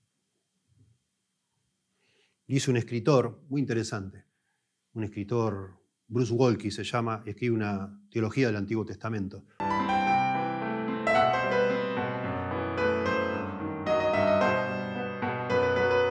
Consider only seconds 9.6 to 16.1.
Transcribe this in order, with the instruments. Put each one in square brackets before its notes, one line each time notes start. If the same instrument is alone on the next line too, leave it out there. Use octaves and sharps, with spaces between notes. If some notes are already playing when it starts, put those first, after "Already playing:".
Already playing: [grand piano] G2 E3 G3 A5
B5
C4
G5
C3 G5
E3
A3
C4
E5
B2 F#5
C5
G3
B4
C4
B2
F#2
E3
A3 B4
F#2 C5
G2
D#3
F#3 D#5
D#5
G2 E5
D#5
B2 C5
G3
B3
B2
F#2 B4
B4
F#3 B4
B4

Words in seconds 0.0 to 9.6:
Dice un escritor muy interesante, un escritor, Bruce Walkie se llama, escribe una teología del Antiguo Testamento.